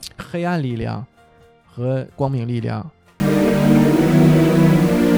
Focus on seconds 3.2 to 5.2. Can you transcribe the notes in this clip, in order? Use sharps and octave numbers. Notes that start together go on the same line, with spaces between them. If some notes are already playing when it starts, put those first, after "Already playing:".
Already playing: D3 G3 A#3 D#4
D#3 F#3 B3 E4
F3 A#3 D4